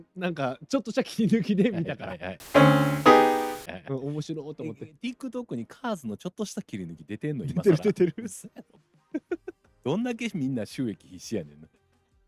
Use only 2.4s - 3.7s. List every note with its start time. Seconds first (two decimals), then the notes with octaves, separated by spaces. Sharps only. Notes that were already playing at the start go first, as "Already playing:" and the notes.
2.54 D2 C4 C#4
3.06 B3 D#4 G4 G#4